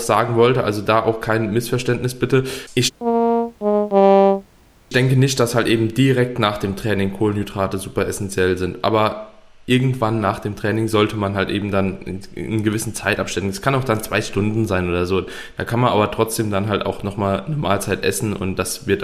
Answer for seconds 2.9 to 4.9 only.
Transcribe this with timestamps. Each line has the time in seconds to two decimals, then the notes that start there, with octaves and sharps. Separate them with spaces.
3.01 A#3
3.62 G#3
3.92 G3